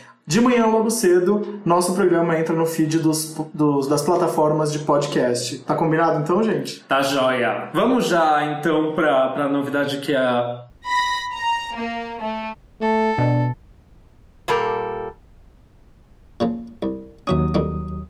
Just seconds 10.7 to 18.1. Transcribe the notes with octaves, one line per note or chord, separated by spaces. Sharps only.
B5 A#6 B6
A#5
A#3
A3
A3 A4
B2 D4
A#2 G3 A4 A#4
A#2 C#3 F3
C2
D#2 F#3 C#4 F#4 E5 D#6
F2 D#3 G3